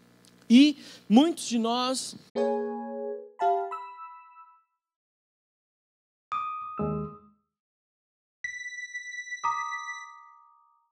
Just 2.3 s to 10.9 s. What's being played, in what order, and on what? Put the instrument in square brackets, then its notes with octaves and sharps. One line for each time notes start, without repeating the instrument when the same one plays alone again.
[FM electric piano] A#3 G#4 B4 C#5 G#5
G4 F5 A5 B5
B5 E6
[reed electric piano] D6 [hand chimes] D#6
[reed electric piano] D#2 G#3 E6
[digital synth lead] B6
[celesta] A#5 D6 D#6